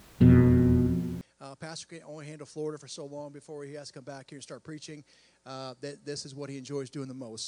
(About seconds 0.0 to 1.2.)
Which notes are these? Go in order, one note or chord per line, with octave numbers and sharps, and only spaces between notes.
E1 F2 B2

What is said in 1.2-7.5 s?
Uh, Pastor can only handle Florida for so long before he has to come back here and start preaching uh, that this is what he enjoys doing the most.